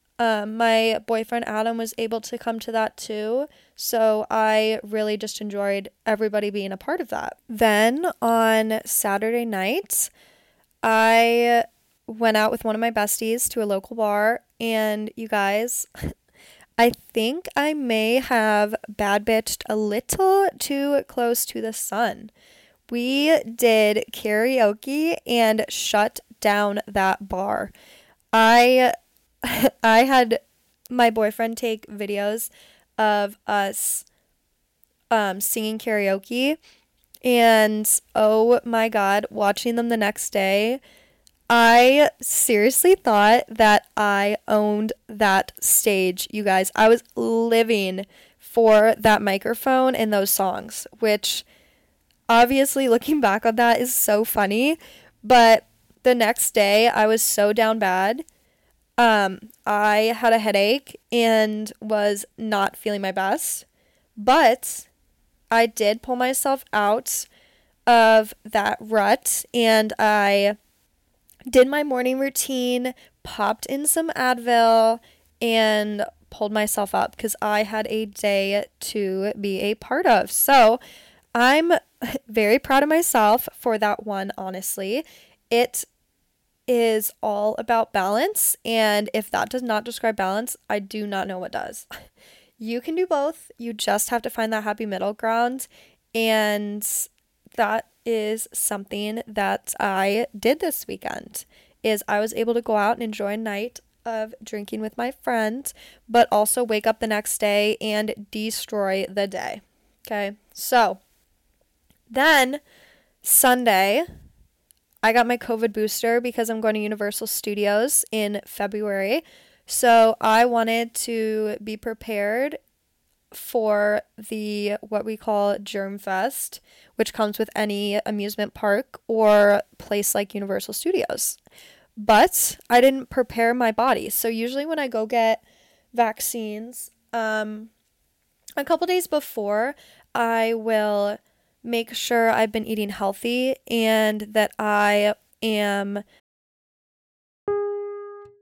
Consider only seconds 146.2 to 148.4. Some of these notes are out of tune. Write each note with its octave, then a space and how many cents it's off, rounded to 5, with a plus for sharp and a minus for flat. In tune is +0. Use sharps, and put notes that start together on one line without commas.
G#4 -30